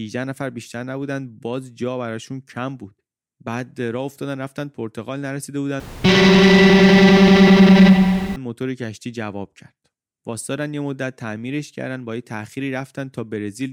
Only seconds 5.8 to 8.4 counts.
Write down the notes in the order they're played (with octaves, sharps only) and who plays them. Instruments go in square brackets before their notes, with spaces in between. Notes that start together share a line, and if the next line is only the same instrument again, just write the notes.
[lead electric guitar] F#3 G3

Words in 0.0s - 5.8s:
18 نفر بیشتر نبودن. باز جا براشون کم بود. بعد راه افتادن رفتن پرتغال نرسیده بودن.